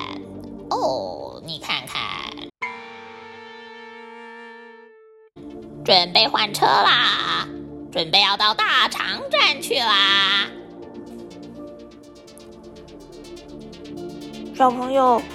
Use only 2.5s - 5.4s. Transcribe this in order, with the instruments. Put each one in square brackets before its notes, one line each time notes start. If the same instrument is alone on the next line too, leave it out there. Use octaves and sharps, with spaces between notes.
[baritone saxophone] A#3 [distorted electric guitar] A4 G5 [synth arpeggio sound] B5 C7 C#7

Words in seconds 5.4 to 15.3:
准备换车啦，准备要到大肠站去啦。小朋友，